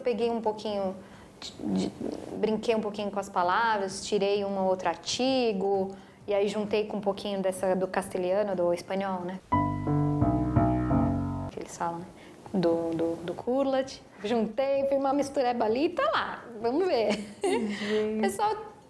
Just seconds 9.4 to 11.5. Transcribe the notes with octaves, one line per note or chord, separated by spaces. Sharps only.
G1 B5
D3
B1
B1
F#1